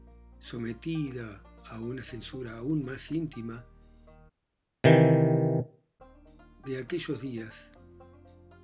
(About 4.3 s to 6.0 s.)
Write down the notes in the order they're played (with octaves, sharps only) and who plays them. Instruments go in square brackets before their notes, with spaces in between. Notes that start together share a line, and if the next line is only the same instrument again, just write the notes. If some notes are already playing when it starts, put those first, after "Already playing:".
[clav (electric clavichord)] C3 D#3 E3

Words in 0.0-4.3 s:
sometida a una censura aún más íntima,